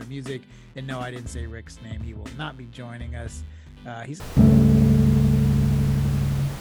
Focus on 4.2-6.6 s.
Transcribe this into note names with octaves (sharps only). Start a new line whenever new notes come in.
C#2 G2 A3